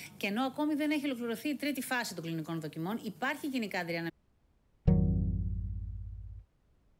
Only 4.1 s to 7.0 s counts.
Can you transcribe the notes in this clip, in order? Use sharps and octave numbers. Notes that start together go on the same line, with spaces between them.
G#1 F2 D#3 F#3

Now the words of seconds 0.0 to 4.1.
Και ενώ ακόμη δεν έχει ολοκληρωθεί η τρίτη φάση των κλινικών δοκιμών, υπάρχει γενικά, Αντριάννα,